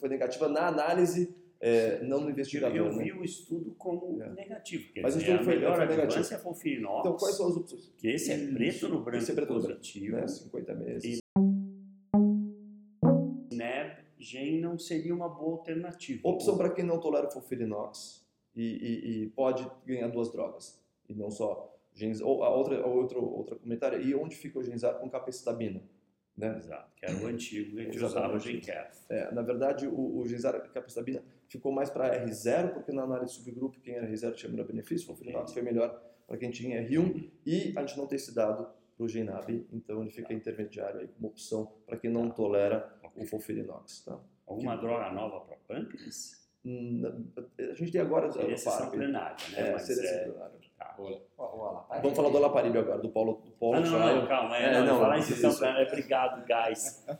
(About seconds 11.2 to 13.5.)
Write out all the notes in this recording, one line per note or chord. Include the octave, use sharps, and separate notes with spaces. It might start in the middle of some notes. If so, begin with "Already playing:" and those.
G3
G#3
E3 B3 C#4